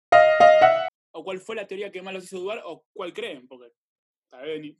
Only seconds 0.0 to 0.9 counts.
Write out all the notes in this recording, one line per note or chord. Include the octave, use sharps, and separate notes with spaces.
D#5 F5
D#5 F5
E5 F#5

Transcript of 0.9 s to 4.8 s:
o cuál fue la teoría que más los hizo dudar o cuál creen, porque tal vez